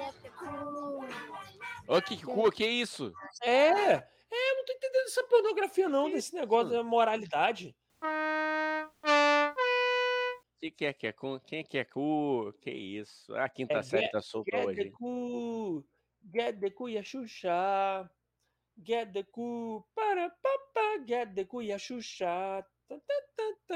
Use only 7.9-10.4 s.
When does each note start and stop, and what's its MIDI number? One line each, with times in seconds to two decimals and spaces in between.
8.04 8.82 63
9.06 9.47 62
9.58 10.30 71